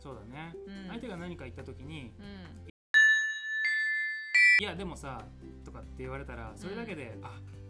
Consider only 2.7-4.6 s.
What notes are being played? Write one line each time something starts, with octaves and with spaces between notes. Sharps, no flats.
A6
C7
B6 D7